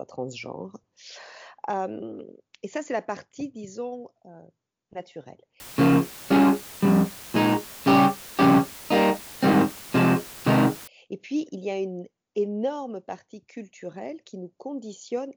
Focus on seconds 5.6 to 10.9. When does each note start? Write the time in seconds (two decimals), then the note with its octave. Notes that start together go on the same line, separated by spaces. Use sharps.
5.78 C#3 F3 A#3
6.30 G3 C#4 F4 G#4
6.83 F2 C3 G3
7.34 A#2 G#3 D#4
7.86 C#3 G3 C#4 G4
8.39 F2 C#3 G3 C#4 G4
8.90 G3 A#3 D#4
9.43 G#2 D#3 G3 C4
9.94 C3 F3 G#3
10.46 C3 D#3 G#3 D#4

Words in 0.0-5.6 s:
transgenre. et ça, c'est la partie, disons, naturel.